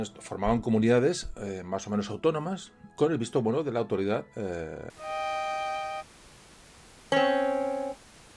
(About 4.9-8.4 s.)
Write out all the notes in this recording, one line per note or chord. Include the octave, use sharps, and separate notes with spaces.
D#5 G5
C4 C#4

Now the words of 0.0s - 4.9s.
formaban comunidades eh, más o menos autónomas con el visto bueno de la autoridad eh,